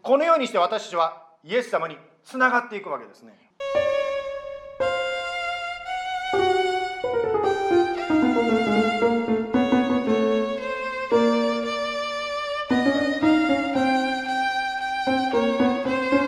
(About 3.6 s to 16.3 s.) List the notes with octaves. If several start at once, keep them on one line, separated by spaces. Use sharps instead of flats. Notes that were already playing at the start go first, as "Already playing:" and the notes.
Already playing: C#5
D5
C5 F5
F#5
G4
F#4
B4
A#4
A4
G#4
G4 G5
F4
F5
D#4
B3
A#3
A3
G#3
A3
A#3
A3
B3 C#5
B3
B3
A3 C#5
C5
A#3 D5
D5
B3 D#5
C#4
D4
D#4 F5
C#4
C4 G5
G5
G5
C4
A#3 C#5
B3
C4 C5
C#4